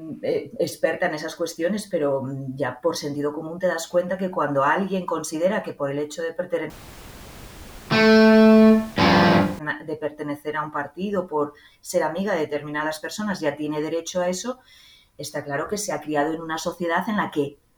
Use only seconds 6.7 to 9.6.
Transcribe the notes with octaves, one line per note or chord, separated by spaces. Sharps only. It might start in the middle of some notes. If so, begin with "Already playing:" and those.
A3
G2 F3